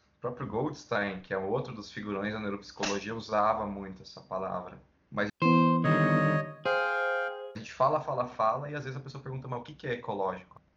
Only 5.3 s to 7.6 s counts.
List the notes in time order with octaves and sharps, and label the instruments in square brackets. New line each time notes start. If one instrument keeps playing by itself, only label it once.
[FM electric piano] E3 B3 [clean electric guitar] C5
[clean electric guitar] D3 D#3 G3 [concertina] C#5 D#5
[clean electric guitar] G#4 [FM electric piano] C5 [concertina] F5 G5